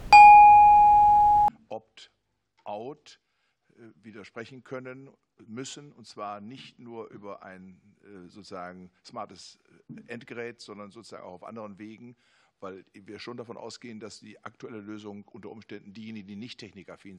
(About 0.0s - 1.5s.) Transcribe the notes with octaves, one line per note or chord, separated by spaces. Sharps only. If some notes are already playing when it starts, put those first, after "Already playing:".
G#5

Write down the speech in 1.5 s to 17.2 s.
Opt-out äh, widersprechen können müssen, und zwar nicht nur über ein sozusagen smartes Endgerät, sondern sozusagen auch auf anderen Wegen, weil wir schon davon ausgehen, dass die aktuelle Lösung unter Umständen diejenigen, die nicht technikaffin